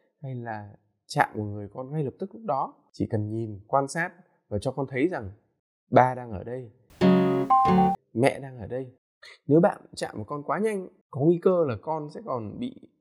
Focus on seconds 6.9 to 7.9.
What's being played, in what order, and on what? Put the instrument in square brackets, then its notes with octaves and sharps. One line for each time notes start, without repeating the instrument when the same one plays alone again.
[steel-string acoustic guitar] C#3 F#3 G#3
[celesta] G5 C6
[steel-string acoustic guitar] D2 F#3
[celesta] G5